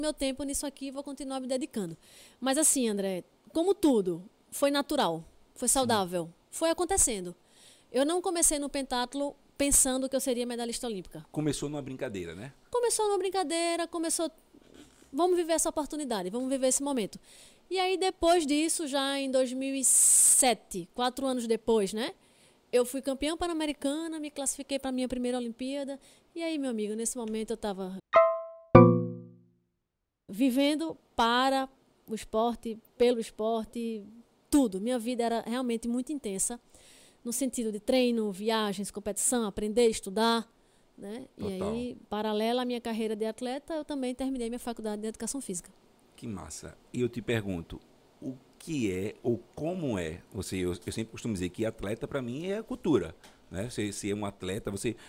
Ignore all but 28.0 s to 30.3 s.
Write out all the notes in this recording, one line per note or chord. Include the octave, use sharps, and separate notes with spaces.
E5 C6 D#6 A#6
A#2 F3 B3 B4 C#6 D6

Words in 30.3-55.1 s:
vivendo para o esporte, pelo esporte, tudo. Minha vida era realmente muito intensa no sentido de treino, viagens, competição, aprender, estudar. Né? E aí, paralela à minha carreira de atleta, eu também terminei minha faculdade de educação física. Que massa. E eu te pergunto, o que é ou como é? Você, eu, eu sempre costumo dizer que atleta para mim é a cultura, né? Você, se é um atleta, você,